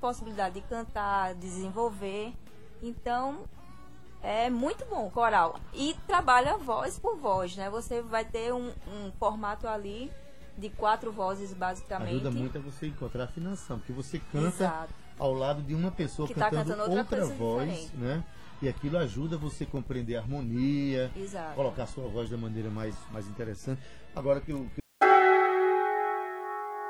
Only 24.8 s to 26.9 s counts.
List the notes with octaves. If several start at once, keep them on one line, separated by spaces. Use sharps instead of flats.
F#4 G#4 E5 G5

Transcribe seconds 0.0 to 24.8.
possibilidade de cantar, desenvolver. Então, é muito bom o coral. E trabalha voz por voz, né? Você vai ter um, um formato ali de quatro vozes, basicamente. Ajuda muito a você encontrar afinação, porque você canta Exato. Ao lado de uma pessoa tá cantando, cantando, outra, outra voz, diferente. né? E aquilo ajuda você a compreender a harmonia, Exato. colocar a sua voz da maneira mais, mais interessante. Agora, o que eu, que